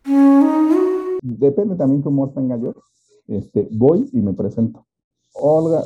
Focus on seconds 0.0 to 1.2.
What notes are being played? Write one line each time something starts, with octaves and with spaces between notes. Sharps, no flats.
C#4
D#4
F#4